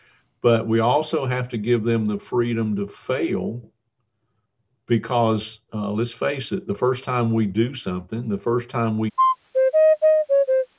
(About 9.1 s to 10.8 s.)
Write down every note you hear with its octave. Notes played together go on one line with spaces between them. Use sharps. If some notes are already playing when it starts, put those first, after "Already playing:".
C6
C5
D#5
D#5
C#5
C5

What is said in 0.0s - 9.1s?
But we also have to give them the freedom to fail because uh, let's face it, the first time we do something, the first time we